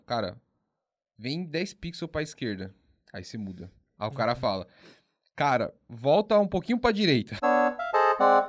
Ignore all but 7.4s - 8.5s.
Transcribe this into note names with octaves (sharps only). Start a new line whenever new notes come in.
B3 D4 C#5 E6
E5 F5
G#4 A4 C5 D#5 A5
G#3 C4 D5 F#5